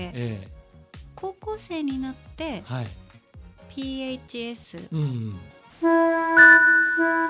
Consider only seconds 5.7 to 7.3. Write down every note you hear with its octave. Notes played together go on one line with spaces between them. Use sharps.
E4
F#6 A6
E4